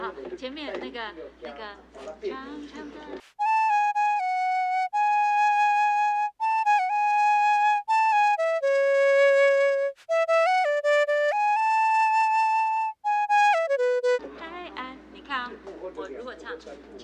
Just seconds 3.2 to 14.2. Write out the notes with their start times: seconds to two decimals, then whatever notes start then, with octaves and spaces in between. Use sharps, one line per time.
3.39 G#5
3.46 A5
3.70 G#5
3.95 G#5
4.20 F#5
4.93 G#5
6.40 A5
6.65 G#5
6.79 F#5
6.90 G#5
7.88 A5
8.12 G#5
8.38 E5
8.62 C#5
10.09 E5
10.28 E5
10.46 F#5
10.65 D5
10.83 D5
11.07 D5
11.32 G#5
11.56 A5
13.04 G#5
13.29 G#5
13.54 E5
13.69 C#5
13.78 B4
14.03 B4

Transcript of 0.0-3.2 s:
前面那个那个长长的